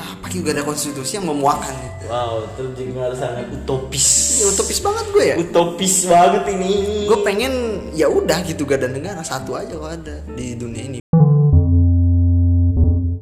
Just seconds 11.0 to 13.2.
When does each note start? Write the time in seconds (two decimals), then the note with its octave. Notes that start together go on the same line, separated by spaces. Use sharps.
11.13 E3
11.20 D3
11.53 F2
12.77 E2
12.84 F2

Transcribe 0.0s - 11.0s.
Apa gitu? Gak ada konstitusi yang memuakan gitu. Wow terdengar sangat utopis. Ya utopis banget gue ya. Utopis banget ini. Gue pengen ya udah gitu gak ada negara. Satu aja kok ada di dunia ini.